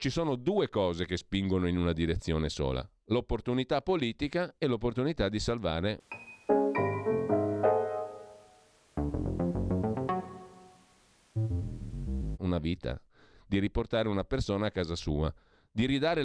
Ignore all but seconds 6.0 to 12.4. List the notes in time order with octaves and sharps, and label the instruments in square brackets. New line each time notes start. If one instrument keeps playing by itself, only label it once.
[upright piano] D#7
G#3 C#4 G#4
G#1 G4 B5 A#6 D7
F1 A3
G#2 E5
G#4 A4 C5 D#5 F#5
[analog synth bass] D2
F1
F1
F2
F#1
F#2
A2
C3
F#3
[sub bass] A2
F2
E1
D1
F#1
C2
G#1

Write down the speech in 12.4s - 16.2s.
una vita, di riportare una persona a casa sua, di ridare